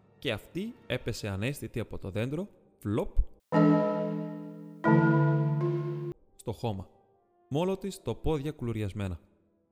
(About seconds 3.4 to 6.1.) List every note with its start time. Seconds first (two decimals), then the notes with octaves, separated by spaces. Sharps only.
3.52 E3 G#3 D4 A4 D#5
4.84 D3 E3 A3 E4
5.61 F4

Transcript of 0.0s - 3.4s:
και αυτή έπεσε ανέστητη από το δέντρο, φλοπ,